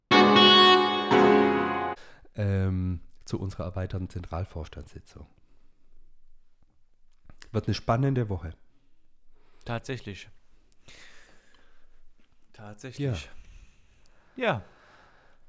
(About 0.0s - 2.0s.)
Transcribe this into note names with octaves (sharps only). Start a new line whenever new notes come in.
G#2 G#3 B3 D4 F#4
F#4
F2 C#3 G#3 B3 F#4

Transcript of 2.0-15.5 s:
ähm, zu unserer erweiterten Zentralvorstandssitzung. Wird eine spannende Woche. Tatsächlich. Tatsächlich. Ja. Ja.